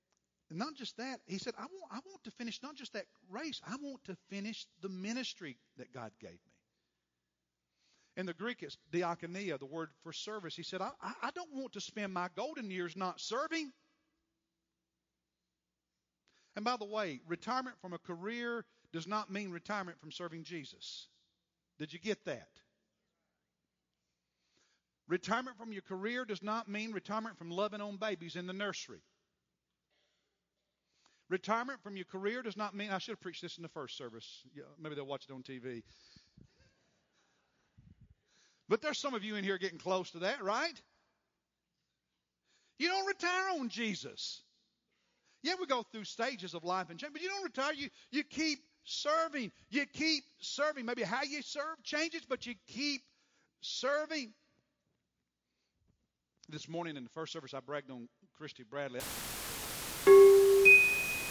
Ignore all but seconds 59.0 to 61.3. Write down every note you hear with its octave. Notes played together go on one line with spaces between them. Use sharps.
G4
D#7